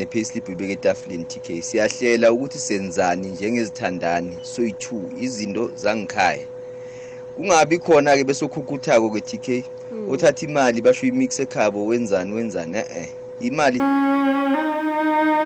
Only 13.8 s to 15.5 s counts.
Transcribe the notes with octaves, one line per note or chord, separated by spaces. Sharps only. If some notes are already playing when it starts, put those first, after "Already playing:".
Already playing: C#4
D#4